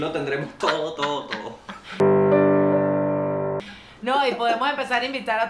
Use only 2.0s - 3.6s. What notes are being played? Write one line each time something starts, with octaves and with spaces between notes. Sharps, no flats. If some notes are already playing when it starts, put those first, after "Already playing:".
Already playing: G1 G3
D4
D4